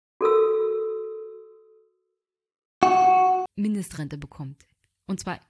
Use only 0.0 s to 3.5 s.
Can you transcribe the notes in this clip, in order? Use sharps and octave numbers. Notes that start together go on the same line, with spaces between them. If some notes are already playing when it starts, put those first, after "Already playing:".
F#4 A4 A#4 E6
F#4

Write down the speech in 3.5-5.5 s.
Mindestrente bekommt. Und zwar,